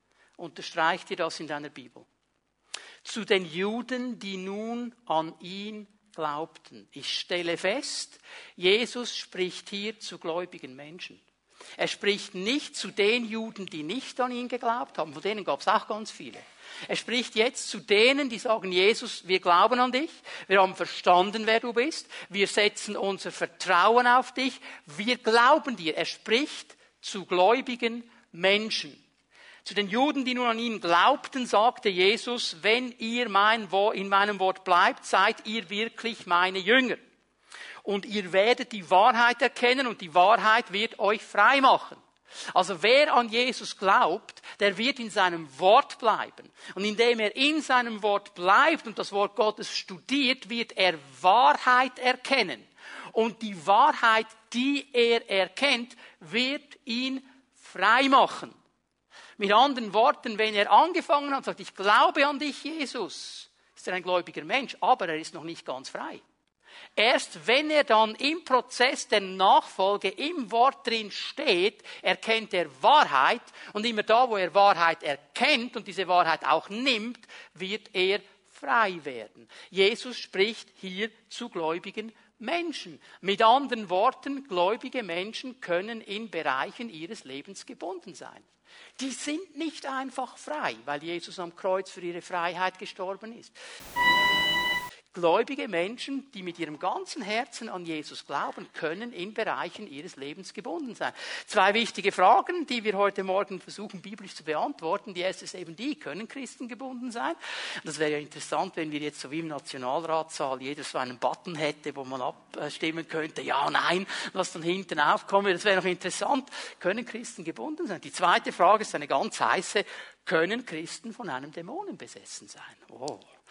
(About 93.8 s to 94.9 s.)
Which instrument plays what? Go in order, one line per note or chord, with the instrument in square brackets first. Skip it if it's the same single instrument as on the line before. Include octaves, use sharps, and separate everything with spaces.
[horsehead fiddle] B5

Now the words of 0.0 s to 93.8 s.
Unterstreicht ihr das in deiner Bibel? Zu den Juden, die nun an ihn glaubten. Ich stelle fest, Jesus spricht hier zu gläubigen Menschen. Er spricht nicht zu den Juden, die nicht an ihn geglaubt haben, von denen gab es auch ganz viele. Er spricht jetzt zu denen, die sagen, Jesus, wir glauben an dich, wir haben verstanden, wer du bist, wir setzen unser Vertrauen auf dich, wir glauben dir. Er spricht zu gläubigen Menschen. Zu den Juden, die nun an ihn glaubten, sagte Jesus, wenn ihr mein in meinem Wort bleibt, seid ihr wirklich meine Jünger. Und ihr werdet die Wahrheit erkennen und die Wahrheit wird euch frei machen. Also wer an Jesus glaubt, der wird in seinem Wort bleiben. Und indem er in seinem Wort bleibt und das Wort Gottes studiert, wird er Wahrheit erkennen. Und die Wahrheit, die er erkennt, wird ihn frei machen. Mit anderen Worten, wenn er angefangen hat sagt, ich glaube an dich, Jesus, ist er ein gläubiger Mensch, aber er ist noch nicht ganz frei. Erst wenn er dann im Prozess der Nachfolge im Wort drin steht, erkennt er Wahrheit und immer da, wo er Wahrheit erkennt und diese Wahrheit auch nimmt, wird er frei werden. Jesus spricht hier zu gläubigen Menschen. Mit anderen Worten, gläubige Menschen können in Bereichen ihres Lebens gebunden sein. Die sind nicht einfach frei, weil Jesus am Kreuz für ihre Freiheit gestorben ist.